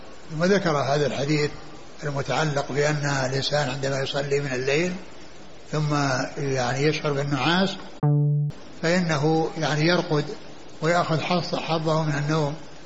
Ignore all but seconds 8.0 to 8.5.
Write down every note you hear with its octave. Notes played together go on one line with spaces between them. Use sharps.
D3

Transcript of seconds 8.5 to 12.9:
فإنه يعني يرقد ويأخذ حظه من النوم